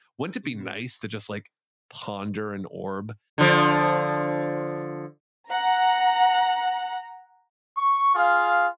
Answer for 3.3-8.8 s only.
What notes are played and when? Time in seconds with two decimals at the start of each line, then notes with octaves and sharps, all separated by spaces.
3.38 D3 F3
5.50 F#5 A#5
7.77 C#6
8.15 F4 G#4 F5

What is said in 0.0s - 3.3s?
Wouldn't it be mm-hmm. nice to just like ponder an orb,